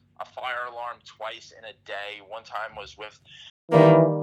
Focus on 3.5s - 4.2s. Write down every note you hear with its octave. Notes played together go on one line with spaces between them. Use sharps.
D#3 E3 G3 A#3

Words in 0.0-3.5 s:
a fire alarm twice in a day. One time was with